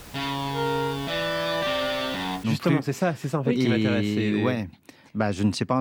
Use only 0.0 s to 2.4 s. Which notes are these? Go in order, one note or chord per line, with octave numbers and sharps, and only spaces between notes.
C#3
A#4
E3 D5
C4 G4
F#2